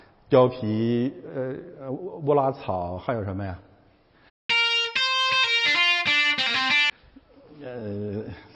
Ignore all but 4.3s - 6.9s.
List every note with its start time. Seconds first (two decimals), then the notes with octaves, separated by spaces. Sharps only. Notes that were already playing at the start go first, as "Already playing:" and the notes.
4.50 A#4
4.97 C5
5.33 C5
5.44 A#4
5.66 D4
5.76 F4
6.07 D4
6.39 C4
6.46 A#3
6.54 C4
6.70 D4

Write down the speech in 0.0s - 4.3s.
貂皮呃呃乌拉草还有什么呀？